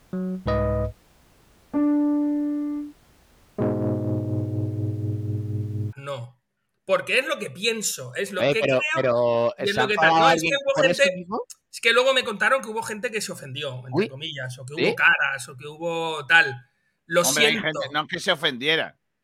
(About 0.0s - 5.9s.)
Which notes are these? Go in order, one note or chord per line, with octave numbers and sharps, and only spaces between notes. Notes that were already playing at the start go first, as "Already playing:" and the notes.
F#3
C2 G#2 B4 D#5
D4
G#2 B2 G#3